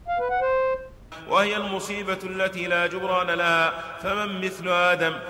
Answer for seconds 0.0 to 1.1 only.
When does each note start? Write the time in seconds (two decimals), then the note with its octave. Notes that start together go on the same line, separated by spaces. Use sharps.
0.08 F5
0.19 B4
0.30 F#5
0.41 C5